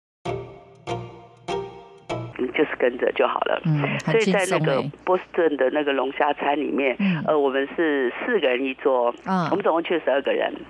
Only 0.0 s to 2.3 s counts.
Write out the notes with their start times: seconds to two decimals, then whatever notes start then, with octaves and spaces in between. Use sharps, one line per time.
0.26 F2 C3 F3
0.87 A#2 F3 A#3 F4
1.48 F3 C4 G4 A#4
2.10 A#2 F3 G#3 E4